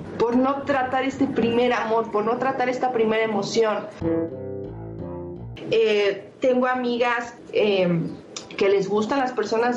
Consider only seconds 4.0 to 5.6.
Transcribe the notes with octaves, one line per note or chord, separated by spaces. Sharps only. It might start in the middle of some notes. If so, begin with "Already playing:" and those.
F#2 A2 D#3 E3
G2 C3
A1
F2 D3
A#1